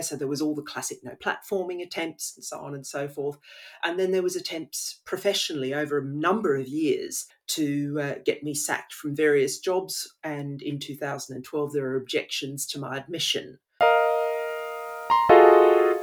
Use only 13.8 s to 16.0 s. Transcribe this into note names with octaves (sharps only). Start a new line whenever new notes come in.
A#4 D#5 F5
A#5 C6
F4 F#4 G#4 A4 D#5 F5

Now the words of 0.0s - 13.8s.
So there was all the classic no platforming attempts and so on and so forth. And then there was attempts professionally over a number of years to uh, get me sacked from various jobs. And in 2012, there were objections to my admission